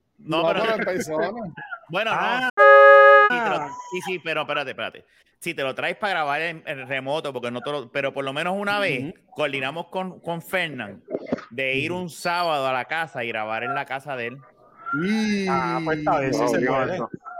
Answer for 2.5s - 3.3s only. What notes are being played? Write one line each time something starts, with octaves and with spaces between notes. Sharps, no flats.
G#4 C#5 D5